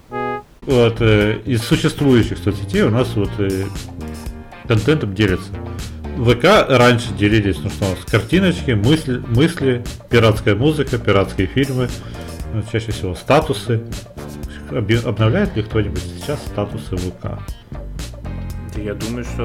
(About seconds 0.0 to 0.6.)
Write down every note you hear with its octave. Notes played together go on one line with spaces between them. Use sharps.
B2 G#4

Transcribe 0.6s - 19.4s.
вот э, из существующих соцсетей у нас вот э, контентом делится. ВК раньше делились, ну что, с картиночки, мысли, мысли, пиратская музыка, пиратские фильмы, ну, чаще всего статусы, обновляет ли кто-нибудь сейчас статусы ВК? Да я думаю, что